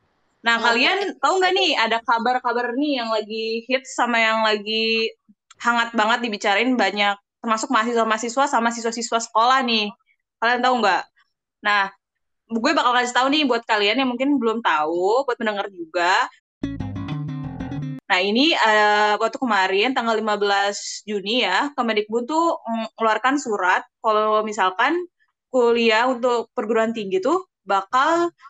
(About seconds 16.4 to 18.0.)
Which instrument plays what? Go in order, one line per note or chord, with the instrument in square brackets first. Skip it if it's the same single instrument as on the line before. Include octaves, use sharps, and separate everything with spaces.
[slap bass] A1 C#4
G2 C4
A1 C#4
D3
D3 C4
E1
E1 C4
D3 C#4
C4